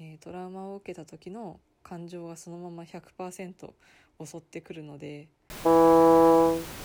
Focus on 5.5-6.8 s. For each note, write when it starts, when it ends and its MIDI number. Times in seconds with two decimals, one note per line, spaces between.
5.66 6.61 52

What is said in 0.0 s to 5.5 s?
えートラウマを受けた時の感情がそのまま100% 襲ってくるので